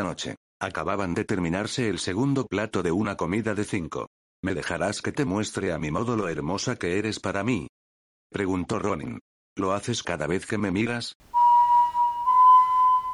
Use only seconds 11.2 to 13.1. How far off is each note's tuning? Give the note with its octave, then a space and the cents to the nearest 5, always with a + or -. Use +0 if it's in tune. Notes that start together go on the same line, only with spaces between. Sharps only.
B5 -45
B5 +40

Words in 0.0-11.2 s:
noche. Acababan de terminarse el segundo plato de una comida de cinco. ¿Me dejarás que te muestre a mi modo lo hermosa que eres para mí? Preguntó Ronin. ¿Lo haces cada vez que me miras?